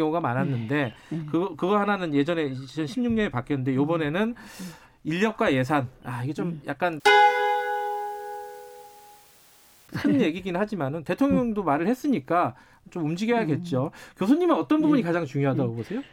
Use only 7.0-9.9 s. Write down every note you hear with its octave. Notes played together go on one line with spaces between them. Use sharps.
G#4 B4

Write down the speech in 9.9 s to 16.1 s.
큰 얘기긴 하지만은 대통령도 말을 했으니까 좀 움직여야겠죠. 교수님은 어떤 부분이 가장 중요하다고 보세요?